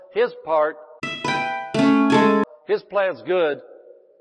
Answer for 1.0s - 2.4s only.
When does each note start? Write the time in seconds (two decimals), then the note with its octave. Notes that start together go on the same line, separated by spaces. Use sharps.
1.03 E5
1.24 B4 G5
1.74 A3 C#4
2.10 G#3 A4 G#5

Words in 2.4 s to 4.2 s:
His plan's good,